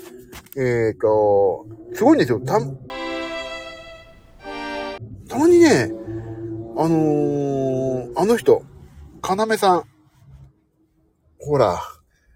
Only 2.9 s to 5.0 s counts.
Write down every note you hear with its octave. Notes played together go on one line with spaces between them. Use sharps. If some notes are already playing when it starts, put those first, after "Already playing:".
Already playing: C4 E4 G4 E5
A#3 D4 G4 G5